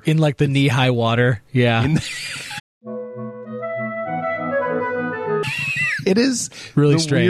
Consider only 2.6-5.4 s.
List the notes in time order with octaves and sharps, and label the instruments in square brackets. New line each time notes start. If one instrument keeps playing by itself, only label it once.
[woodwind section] B2 A3 B4
B2 A3
B2 A3 D#5
E5
B2 A3
G#2 E3 B3 F#5
E5
G#2 E3 B3 D#5
C#5
B4
G#2 E3 B3 A4
B4
G#2 E3 B3 B4
A4
D#3 A3 G#4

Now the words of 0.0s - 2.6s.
in like the knee high water. Yeah.